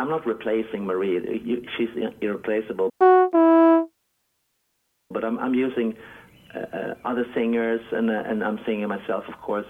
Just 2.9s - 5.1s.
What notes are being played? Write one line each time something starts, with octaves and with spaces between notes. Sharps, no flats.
F#4
E4